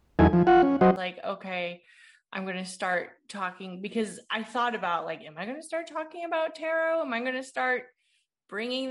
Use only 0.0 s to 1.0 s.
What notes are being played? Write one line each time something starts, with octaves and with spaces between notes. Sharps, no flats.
E2 F#3 D#4 E4 A4 G#5
F3
F4 F#5
C#4
F#3 F#4 C5 D#5